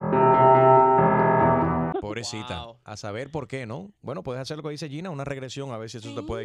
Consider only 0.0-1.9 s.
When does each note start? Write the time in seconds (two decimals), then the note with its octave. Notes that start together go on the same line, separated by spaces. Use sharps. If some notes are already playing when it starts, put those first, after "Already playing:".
Already playing: E1
0.13 C3
0.34 C3
0.55 C3
0.77 C3
0.98 E1
1.19 C3
1.40 E2
1.62 E2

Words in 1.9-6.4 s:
Pobrecita. A saber por qué, ¿no? Bueno, puedes hacer lo que dice Gina, una regresión, a ver si eso te puede